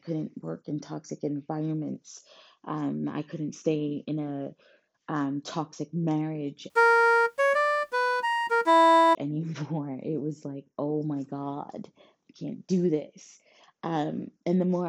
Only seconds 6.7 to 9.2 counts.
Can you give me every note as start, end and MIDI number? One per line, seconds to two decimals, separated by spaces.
6.76 7.26 70
7.39 7.53 73
7.55 7.83 74
7.93 8.19 71
8.23 8.47 82
8.50 8.61 70
8.66 9.13 64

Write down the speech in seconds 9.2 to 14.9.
anymore. It was like, oh my God, I can't do this. Um, and the more